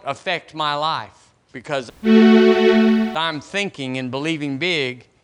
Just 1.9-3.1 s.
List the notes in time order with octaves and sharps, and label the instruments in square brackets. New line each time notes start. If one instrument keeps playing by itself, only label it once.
[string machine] A3 F#4